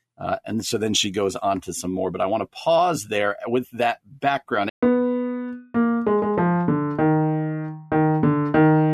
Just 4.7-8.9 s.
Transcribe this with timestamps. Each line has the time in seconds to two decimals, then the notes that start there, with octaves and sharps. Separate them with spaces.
4.82 B3
5.74 A#3
6.07 G#3
6.22 G#3
6.38 F3
6.68 D3
6.99 D#3
7.92 D#3
8.23 D3
8.54 D#3